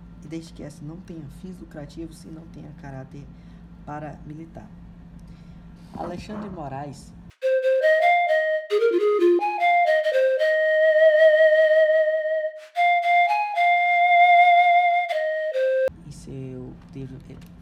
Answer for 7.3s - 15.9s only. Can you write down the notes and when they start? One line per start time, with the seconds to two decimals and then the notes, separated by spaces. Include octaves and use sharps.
7.43 C5
7.62 C5
7.82 D#5
8.01 F5
8.28 D#5
8.71 G#4
8.80 A#4
8.92 F4
9.00 G#4
9.20 F4
9.40 G#5
9.59 F5
9.86 D#5
10.04 D#5
10.13 C5
10.39 D#5
12.76 F5
13.02 F5
13.28 G#5
13.55 F5
15.09 F5
15.13 D#5
15.53 C5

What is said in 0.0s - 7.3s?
e desde que esta não tenha fins lucrativos e não tenha caráter paramilitar. Alexandre Moraes,